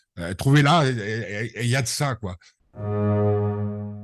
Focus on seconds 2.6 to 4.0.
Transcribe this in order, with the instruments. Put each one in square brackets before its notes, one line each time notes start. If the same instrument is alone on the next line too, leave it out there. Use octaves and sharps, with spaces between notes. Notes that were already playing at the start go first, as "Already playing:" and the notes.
[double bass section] G#2